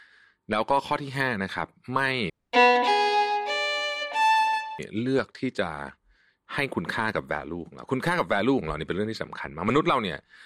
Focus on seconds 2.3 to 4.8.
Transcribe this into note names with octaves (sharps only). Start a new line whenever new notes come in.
B3
G#4
D5
A5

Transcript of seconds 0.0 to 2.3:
แล้วก็ข้อที่ห้านะครับ ไม่